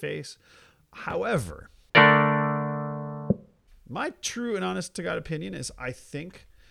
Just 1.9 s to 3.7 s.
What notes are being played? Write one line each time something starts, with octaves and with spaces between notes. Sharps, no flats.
D3 A3 D4 A4 A#4 D5